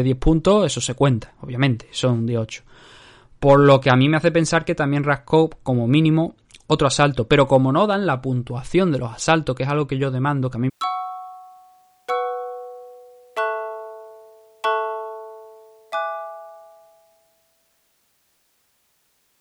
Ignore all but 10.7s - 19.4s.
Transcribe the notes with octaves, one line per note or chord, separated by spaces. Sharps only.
F#5 C#6 E6
B4 F#5 C#6 E6
A4 E5 A5 C#6 F#6
A4 E5 A5 C#6 F#6
E5 G#5 D6 F#6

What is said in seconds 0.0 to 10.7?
10 puntos, eso se cuenta, obviamente, eso es un 18. Por lo que a mí me hace pensar que también rascó como mínimo otro asalto. Pero como no dan la puntuación de los asaltos, que es algo que yo demando, que a mí